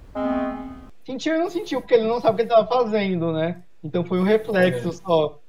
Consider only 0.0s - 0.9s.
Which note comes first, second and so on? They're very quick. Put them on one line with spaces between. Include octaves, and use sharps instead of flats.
G#3 C4 B3 A3